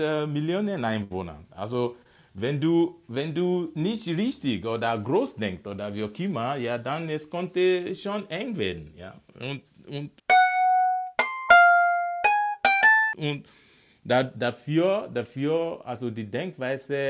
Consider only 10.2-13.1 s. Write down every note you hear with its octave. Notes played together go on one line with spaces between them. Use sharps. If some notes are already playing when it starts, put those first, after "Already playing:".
F#5
C6
F5
G#5
G5
A5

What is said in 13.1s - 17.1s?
und da, dafür, dafür, also die Denkweise